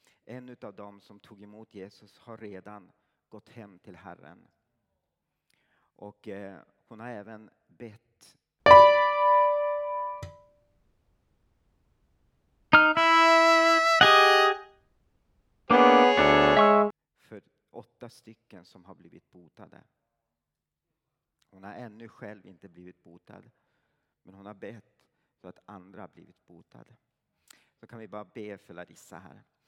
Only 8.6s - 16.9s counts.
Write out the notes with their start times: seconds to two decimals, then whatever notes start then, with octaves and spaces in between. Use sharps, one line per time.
8.66 D5 B5
12.73 D#4 F6
12.97 E4 E5
14.01 G4 G#4 D#5 F#5
15.71 A#3 B3 D4 G#4 C#5
16.17 D2 B3 D4 A4
16.57 G#3 E5 C#6 E6